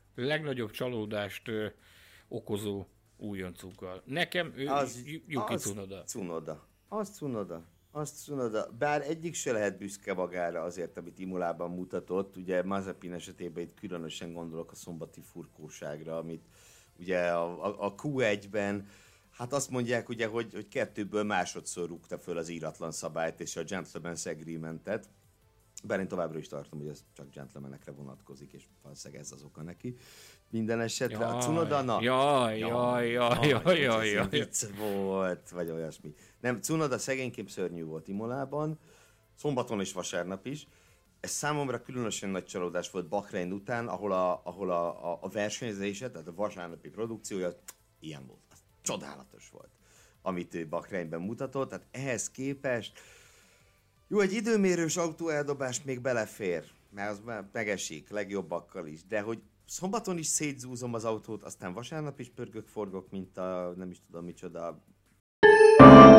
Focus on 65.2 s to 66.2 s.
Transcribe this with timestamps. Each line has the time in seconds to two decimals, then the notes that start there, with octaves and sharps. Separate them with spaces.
65.43 G#4 A4
65.79 C#2 A2 C#3 C4 D5 D6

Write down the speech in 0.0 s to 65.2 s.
legnagyobb csalódást ö, okozó újoncukkal. Nekem ő az, Yuki az Tsunoda. Tsunoda. Az Tsunoda. Azt mondod, bár egyik se lehet büszke magára azért, amit Imulában mutatott, ugye Mazepin esetében itt különösen gondolok a szombati furkóságra, amit ugye a, a, a Q1-ben Hát azt mondják ugye, hogy, hogy kettőből másodszor rúgta föl az íratlan szabályt és a Gentleman's Agreement-et. Bár én továbbra is tartom, hogy ez csak gentlemanekre vonatkozik, és valószínűleg ez az oka neki. Minden esetre jaj, a Cunoda, na... Jaj, jaj, jaj, jaj, jaj, jaj. Vicc volt, vagy olyasmi. Nem, Cunoda szegényképp szörnyű volt Imolában, szombaton és vasárnap is. Ez számomra különösen nagy csalódás volt Bahrein után, ahol a, ahol a, a, a versenyzése, tehát a vasárnapi produkciója ilyen volt. Az csodálatos volt, amit ő Bahreinben mutatott. Tehát ehhez képest jó, egy időmérős autóeldobás még belefér, mert az megesik, legjobbakkal is, de hogy szombaton is szétzúzom az autót, aztán vasárnap is pörgök, forgok, mint a nem is tudom micsoda,